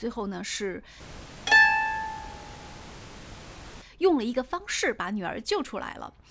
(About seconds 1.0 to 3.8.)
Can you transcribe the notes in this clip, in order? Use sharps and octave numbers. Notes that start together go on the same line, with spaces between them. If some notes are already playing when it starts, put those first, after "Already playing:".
G#5 A5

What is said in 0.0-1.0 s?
最后呢是